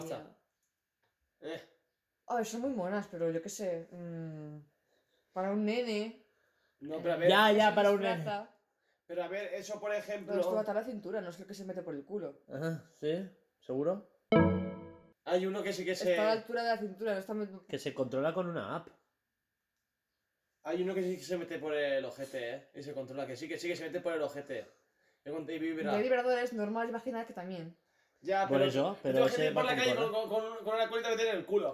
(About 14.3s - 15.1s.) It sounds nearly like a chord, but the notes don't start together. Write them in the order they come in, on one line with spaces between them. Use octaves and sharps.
A3 E3 F#2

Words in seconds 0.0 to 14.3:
pasta. Eh. Ay, son muy monas, pero yo qué sé. mm, para un nene. No, pero a ver. Ya, ya, para un nene. Pero a ver, eso por ejemplo. Pero esto va a la cintura, no es lo que se mete por el culo. Ajá, ¿sí? ¿Seguro?